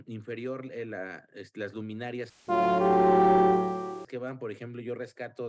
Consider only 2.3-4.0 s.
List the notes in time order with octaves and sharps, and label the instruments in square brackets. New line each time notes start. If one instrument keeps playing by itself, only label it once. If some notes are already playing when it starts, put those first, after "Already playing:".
[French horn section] D2 A2 F#3 [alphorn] F4
[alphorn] G4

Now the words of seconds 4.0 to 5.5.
que van. Por ejemplo, yo rescato